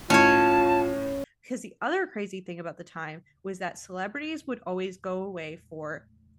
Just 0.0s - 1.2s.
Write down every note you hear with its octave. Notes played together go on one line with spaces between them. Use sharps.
A2 C#4 F4 C#5 A5